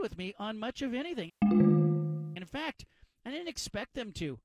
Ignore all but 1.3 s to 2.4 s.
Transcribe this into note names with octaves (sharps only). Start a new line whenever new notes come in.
G#3
F4
D#3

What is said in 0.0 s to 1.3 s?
with me on much of anything.